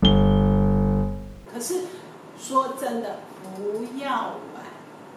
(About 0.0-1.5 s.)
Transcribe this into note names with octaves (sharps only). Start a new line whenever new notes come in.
G1 G7